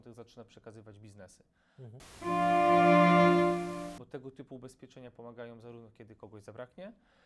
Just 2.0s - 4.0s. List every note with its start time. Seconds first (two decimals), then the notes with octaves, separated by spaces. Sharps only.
2.24 F3 D4 F4 D5